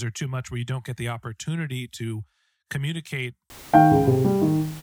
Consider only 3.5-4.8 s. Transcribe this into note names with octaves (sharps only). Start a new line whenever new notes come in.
D#3 F5 G5
C#2
C3
G3
D#3